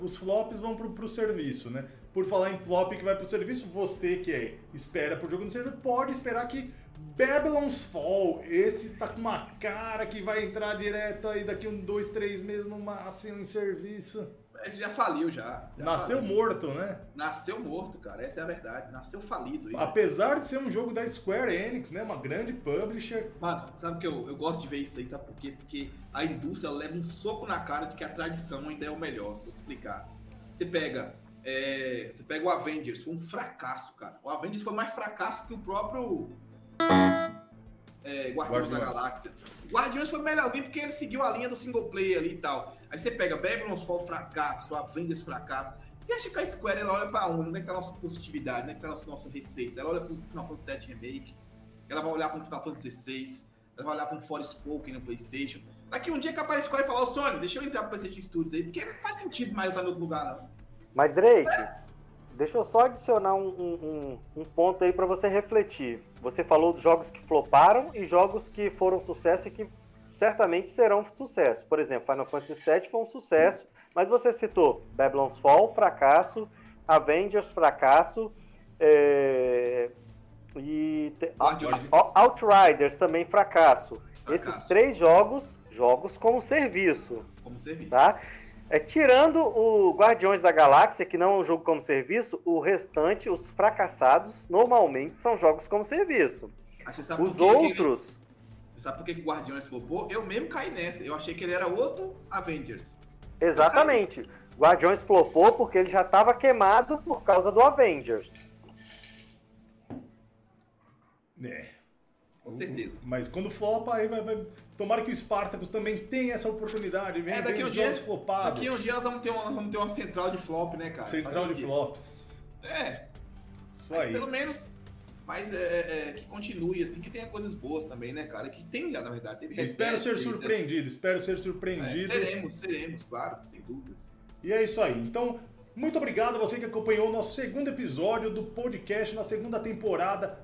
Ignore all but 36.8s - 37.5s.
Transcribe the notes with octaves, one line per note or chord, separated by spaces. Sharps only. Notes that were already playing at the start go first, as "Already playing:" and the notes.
Already playing: E4
F#2